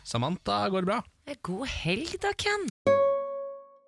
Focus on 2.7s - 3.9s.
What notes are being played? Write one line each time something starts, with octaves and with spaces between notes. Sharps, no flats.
C#5